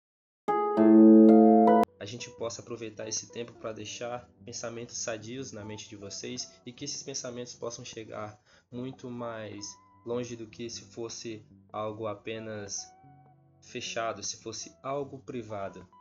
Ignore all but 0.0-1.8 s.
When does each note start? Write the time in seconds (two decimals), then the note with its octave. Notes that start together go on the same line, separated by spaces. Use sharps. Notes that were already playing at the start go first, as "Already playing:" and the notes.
0.48 G#4
0.77 A2
1.29 F5
1.67 B4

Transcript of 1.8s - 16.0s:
a gente possa aproveitar esse tempo para deixar pensamentos sadios na mente de vocês e que esses pensamentos possam chegar muito mais longe do que se fosse algo apenas fechado, se fosse algo privado.